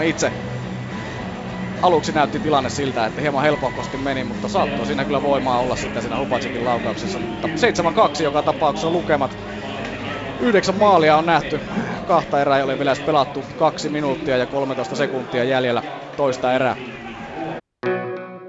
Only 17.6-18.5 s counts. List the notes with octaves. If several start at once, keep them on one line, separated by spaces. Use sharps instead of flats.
B2 F#3
F#3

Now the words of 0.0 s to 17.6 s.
itse aluksi näytti tilanne siltä, että hieman helpokosti meni, mutta saattoi siinä kyllä voimaa olla sitten siinä Hupacekin laukauksessa. Mutta 7-2 joka tapauksessa lukemat. Yhdeksän maalia on nähty. Kahta erää ei ole vielä pelattu. Kaksi minuuttia ja 13 sekuntia jäljellä toista erää.